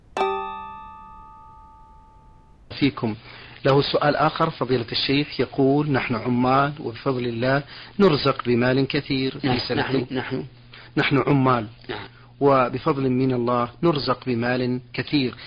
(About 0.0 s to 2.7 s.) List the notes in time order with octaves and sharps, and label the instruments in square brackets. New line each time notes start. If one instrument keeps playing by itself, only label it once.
[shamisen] G3 G4 [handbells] A5 D6 D#6